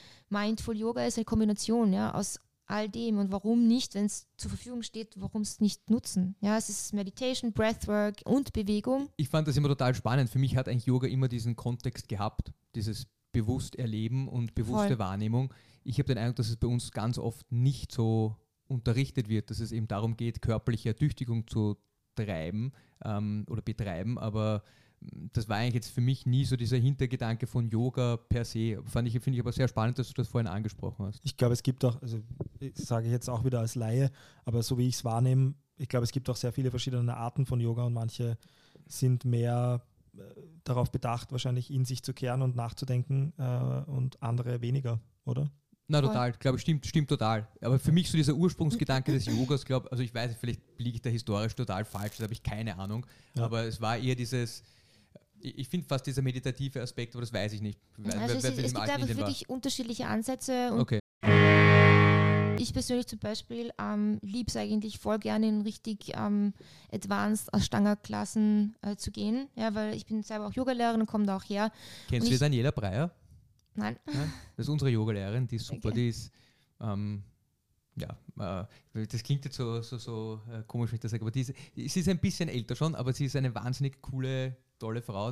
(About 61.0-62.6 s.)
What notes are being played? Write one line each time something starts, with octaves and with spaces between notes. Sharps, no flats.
G#2 D#3